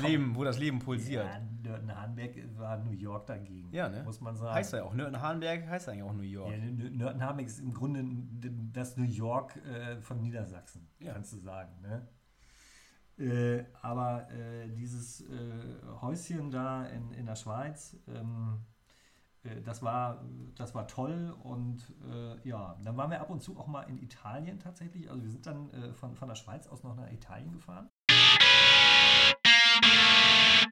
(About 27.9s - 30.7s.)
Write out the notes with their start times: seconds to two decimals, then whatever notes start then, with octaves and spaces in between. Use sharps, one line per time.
28.10 D4 G#4
28.41 C#4 B4
29.46 A#3
29.84 A3 A#3